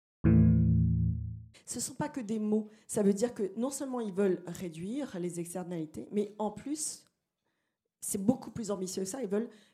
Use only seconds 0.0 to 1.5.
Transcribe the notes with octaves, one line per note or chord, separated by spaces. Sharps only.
D#2 A2 E3